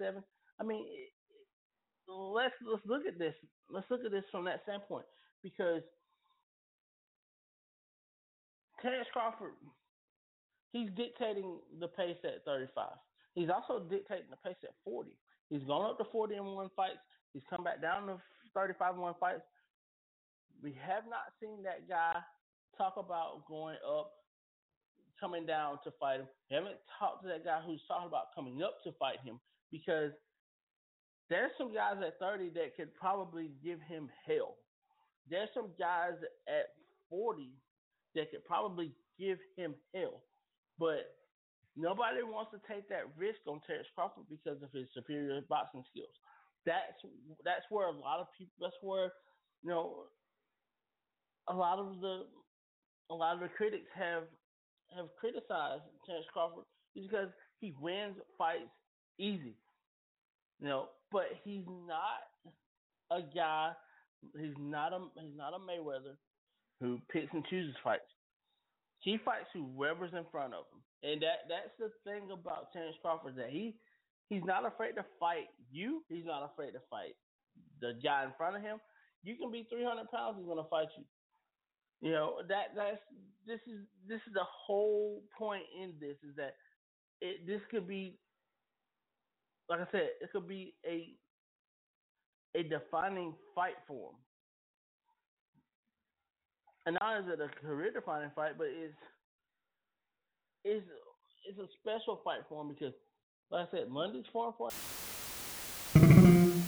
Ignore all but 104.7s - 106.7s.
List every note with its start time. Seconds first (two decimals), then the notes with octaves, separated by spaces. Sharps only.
105.95 D#3
106.03 E3
106.10 C#3
106.17 F#3
106.24 F3